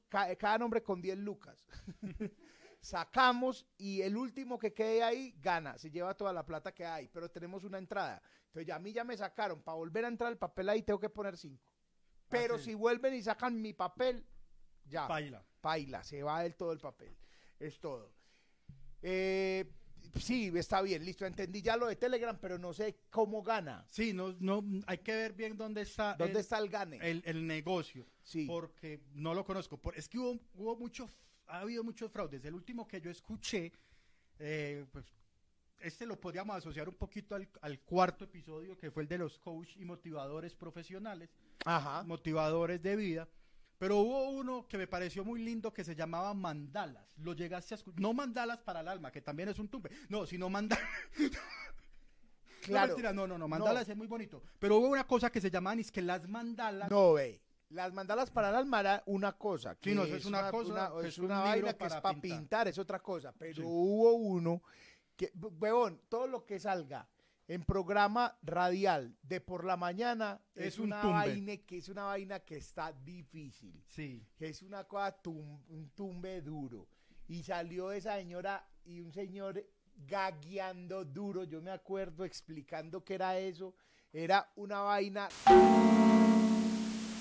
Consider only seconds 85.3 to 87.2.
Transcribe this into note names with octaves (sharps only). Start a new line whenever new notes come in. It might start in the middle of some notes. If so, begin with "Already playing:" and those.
F#2 A3 A#3 F#4 G5